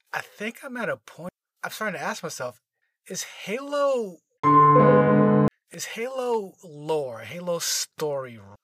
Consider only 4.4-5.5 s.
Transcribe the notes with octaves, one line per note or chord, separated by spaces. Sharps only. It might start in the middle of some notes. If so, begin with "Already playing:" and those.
D3 C6
G#3 B3
D3